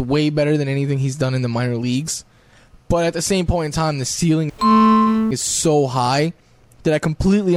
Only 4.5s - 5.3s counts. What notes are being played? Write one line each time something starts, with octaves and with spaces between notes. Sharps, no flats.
A3 C6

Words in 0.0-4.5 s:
way better than anything he's done in the minor leagues. But at the same point in time, the ceiling